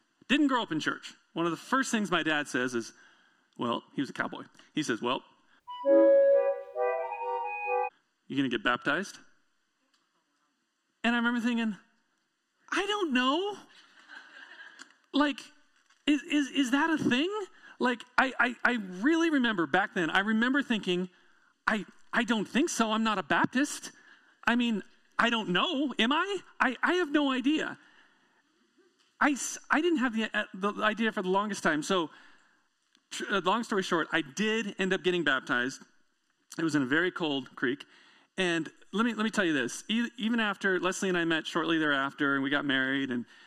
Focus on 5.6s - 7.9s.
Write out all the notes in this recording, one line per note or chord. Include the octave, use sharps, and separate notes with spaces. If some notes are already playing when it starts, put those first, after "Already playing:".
B5
C#4 E4 G#4 C#5
G4 B4
G4 B4 D#5
E5
G5
A#5
G#5
G4 B4 A#5
G#5
G4 B4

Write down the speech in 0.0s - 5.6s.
didn't grow up in church. One of the first things my dad says is, well, he was a cowboy. He says, Well,